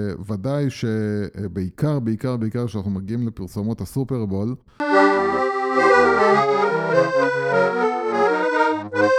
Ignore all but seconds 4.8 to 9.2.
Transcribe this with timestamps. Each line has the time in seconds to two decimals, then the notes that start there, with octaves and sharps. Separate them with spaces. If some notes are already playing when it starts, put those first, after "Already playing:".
Already playing: D4
4.92 G3 G4
5.11 E2
5.31 C4
5.52 C4
5.72 E2
5.77 C5
5.90 E2 B4
6.04 A#4
6.11 G#3
6.17 A4
6.31 C#3 G#4
6.51 G3
6.61 A#4
6.71 E3
6.91 C#3 C5
7.11 C#3
7.21 B4
7.32 C#3
7.51 F#3 A#4
7.72 B3
7.80 A4
7.91 A#2
8.11 F#3 G#4
8.25 A#4
8.31 D#4
8.41 B4
8.51 D#4 A#4
8.71 G#2
8.90 G#2 B4
9.00 C5